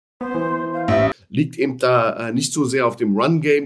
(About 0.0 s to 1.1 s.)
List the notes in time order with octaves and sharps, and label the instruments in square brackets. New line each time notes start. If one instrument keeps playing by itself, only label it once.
[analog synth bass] B3 [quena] C5
[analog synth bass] E3
[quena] F5
[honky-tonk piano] A1 [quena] E5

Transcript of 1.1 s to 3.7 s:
liegt eben da äh, nicht so sehr auf dem Run Game.